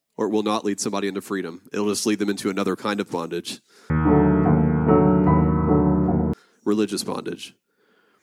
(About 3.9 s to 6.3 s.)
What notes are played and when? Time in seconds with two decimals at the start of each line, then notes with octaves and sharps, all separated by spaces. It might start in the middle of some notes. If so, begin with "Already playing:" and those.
Already playing: D#2
4.05 D3 F#3 A3
4.45 D#2
4.86 D3 F#3 A3
5.26 D#2 B5
5.67 D3 F#3 A3
6.08 D#2